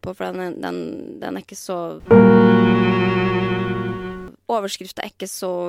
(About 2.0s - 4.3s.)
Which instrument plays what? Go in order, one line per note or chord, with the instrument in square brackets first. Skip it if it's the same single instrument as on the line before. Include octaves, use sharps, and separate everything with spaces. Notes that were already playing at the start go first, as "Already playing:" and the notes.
[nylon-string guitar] A#2 G3 A#3 [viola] F#3 [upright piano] A#4